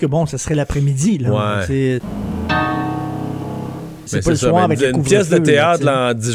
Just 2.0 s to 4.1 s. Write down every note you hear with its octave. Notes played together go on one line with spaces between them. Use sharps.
A1 G#3
E2 G3 A3
G2 C3 E3 D#4 F#4 A5